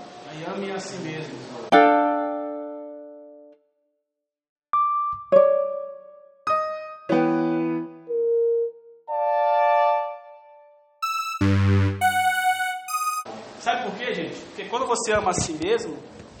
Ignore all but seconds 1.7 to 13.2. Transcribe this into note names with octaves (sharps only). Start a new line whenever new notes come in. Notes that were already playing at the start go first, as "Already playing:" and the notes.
D4 A4 F5 G5
D6
C#5 D5
D#5 D#6
E3 B3 C#5 G5
A#4
D5 F5 A5
E6
G2
F#5
F#5
D#6